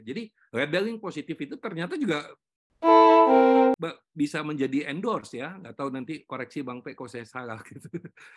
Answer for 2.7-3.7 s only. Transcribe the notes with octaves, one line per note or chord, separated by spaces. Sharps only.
E4 A4
C4 A#4